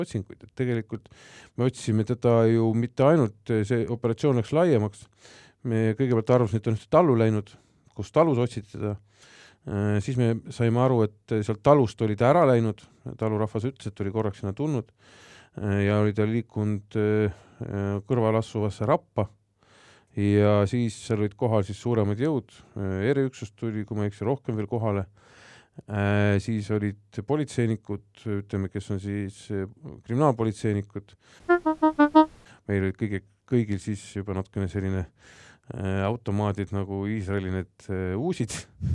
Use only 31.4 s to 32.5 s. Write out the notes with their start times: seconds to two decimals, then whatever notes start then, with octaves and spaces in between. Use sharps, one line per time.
31.49 F4
31.66 D#4
31.82 D#4
31.99 D4
32.15 D#4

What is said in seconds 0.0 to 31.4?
otsinguid, et tegelikult me otsisime teda ju mitte ainult, see operatsioon läks laiemaks, me kõigepealt arvasime, et ta on ühte tallu läinud, kus talus otsiti teda, siis me saime aru, et sealt talust oli ta ära läinud, talurahvas ütles, et oli korraks sinna tulnud ja oli ta liikunud eh, kõrval asuvasse Rappa. Ja siis seal olid kohal siis suuremad jõud, eriüksus tuli, kui ma ei eksi, rohkem veel kohale. Äh, siis olid politseinikud, ütleme, kes on siis äh, kriminaalpolitseinikud,